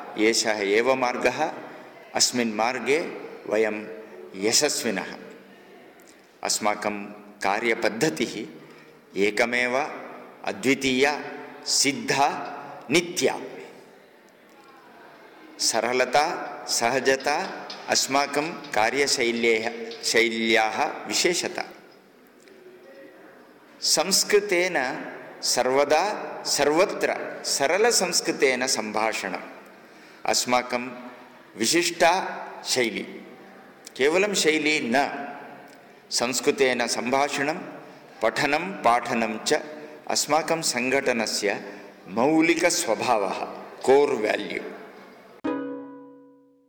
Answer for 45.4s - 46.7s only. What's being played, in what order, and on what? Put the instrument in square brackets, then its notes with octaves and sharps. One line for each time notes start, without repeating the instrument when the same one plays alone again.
[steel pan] C#4 B4 [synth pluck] D#4 G#4